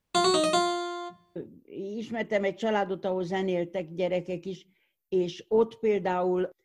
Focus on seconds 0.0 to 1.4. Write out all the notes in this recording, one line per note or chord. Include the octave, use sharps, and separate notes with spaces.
F4
F#4
D#4
D#5
F4